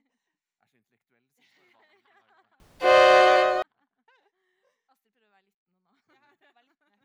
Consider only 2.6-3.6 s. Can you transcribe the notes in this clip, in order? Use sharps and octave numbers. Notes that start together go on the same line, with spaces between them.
F#4 C5 D5 D#5